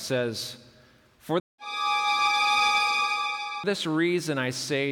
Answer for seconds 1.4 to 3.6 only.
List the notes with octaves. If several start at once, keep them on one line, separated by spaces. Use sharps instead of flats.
G#5 D6 D#6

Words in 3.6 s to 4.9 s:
this reason I say